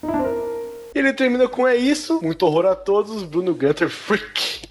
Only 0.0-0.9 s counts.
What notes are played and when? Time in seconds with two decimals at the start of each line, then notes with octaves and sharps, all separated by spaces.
0.03 D#4
0.08 E4
0.14 D4
0.19 C4
0.24 A#4